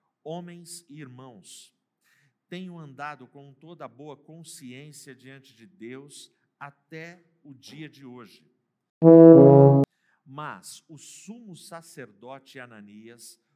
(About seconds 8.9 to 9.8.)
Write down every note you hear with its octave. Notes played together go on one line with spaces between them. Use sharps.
E3
C#3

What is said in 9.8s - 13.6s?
Mas o sumo sacerdote Ananias